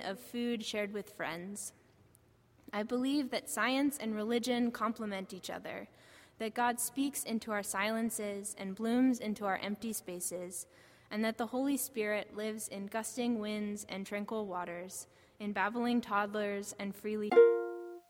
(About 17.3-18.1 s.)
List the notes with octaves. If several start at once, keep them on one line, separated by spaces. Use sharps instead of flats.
F4 A#4 F5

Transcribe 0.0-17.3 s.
of food shared with friends. I believe that science and religion complement each other that God speaks into our silences and blooms into our empty spaces, and that the Holy Spirit lives in gusting winds and tranquil waters, in babbling toddlers and freely